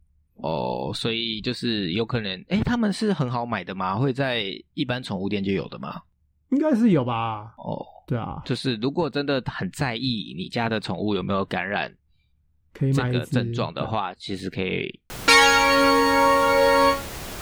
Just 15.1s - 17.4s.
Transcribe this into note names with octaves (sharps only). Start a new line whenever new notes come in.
C#4 A#4 C#5 C#7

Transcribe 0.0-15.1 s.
哦，所以就是有可能，哎，他们是很好买的吗？会在一般宠物店就有的吗？应该是有吧。哦，对啊，就是如果真的很在意你家的宠物有没有感染。可以买这个症状的话，其实可以